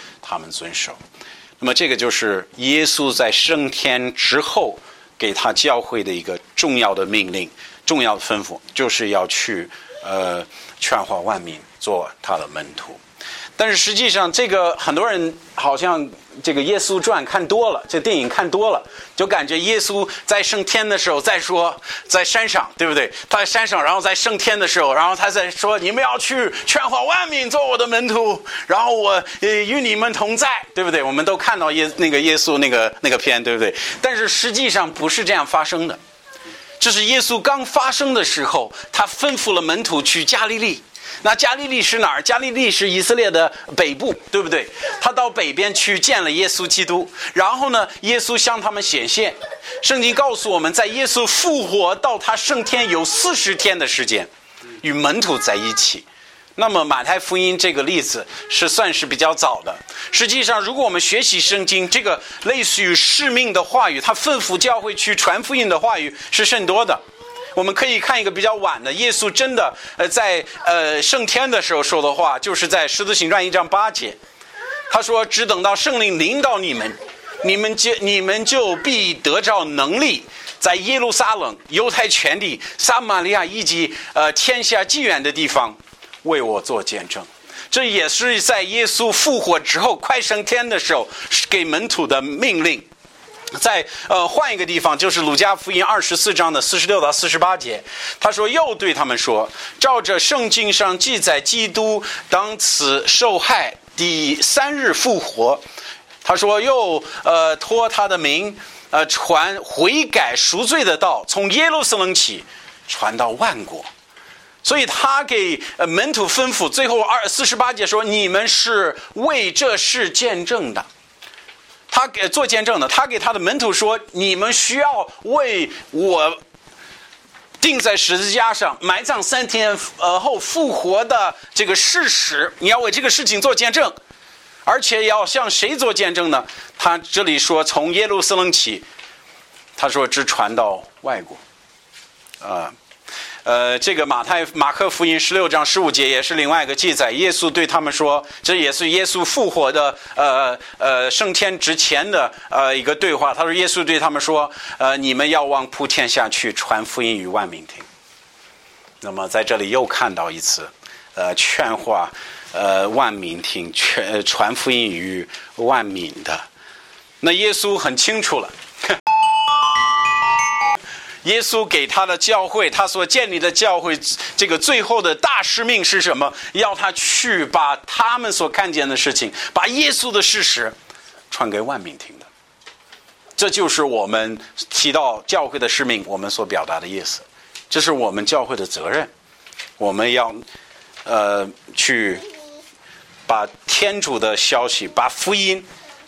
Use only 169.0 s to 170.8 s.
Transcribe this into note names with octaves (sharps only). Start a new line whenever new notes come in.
A5
F#7
D6
C6
B6
D#7
A#5
C#7
G#5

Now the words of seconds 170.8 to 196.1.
耶稣给他的教会，他所建立的教会，这个最后的大使命是什么？要他去把他们所看见的事情，把耶稣的事实传给万民听的。这就是我们提到教会的使命，我们所表达的意思。这是我们教会的责任，我们要呃去把天主的消息，把福音